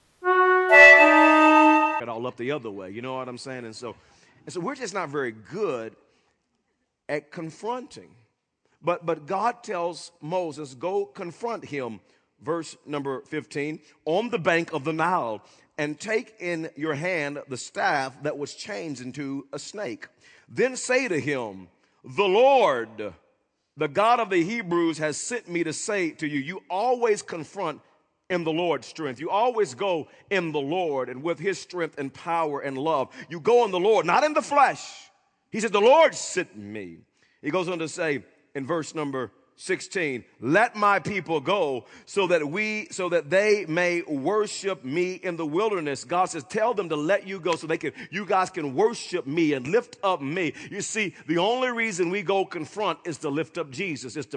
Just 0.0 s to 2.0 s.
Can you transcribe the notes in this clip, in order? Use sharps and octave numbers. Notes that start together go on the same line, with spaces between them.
F#4
D5 E5 A5
D#4 A5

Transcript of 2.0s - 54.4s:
it all up the other way. You know what I'm saying? And so, and so we're just not very good at confronting. But, but God tells Moses, go confront him verse number 15, on the bank of the Nile, and take in your hand the staff that was changed into a snake. Then say to him, the Lord, the God of the Hebrews has sent me to say to you, you always confront in the Lord's strength. You always go in the Lord and with his strength and power and love. You go in the Lord, not in the flesh. He said, the Lord sent me. He goes on to say in verse number 16 let my people go so that we so that they may worship me in the wilderness. God says tell them to let you go so they can you guys can worship me and lift up me. You see the only reason we go confront is to lift up jesus is to